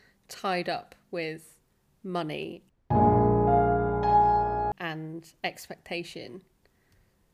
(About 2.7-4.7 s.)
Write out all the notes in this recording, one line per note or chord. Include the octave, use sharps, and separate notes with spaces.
A#1 A#2 G#3 G#5
F5
G#5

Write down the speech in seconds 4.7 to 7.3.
and expectation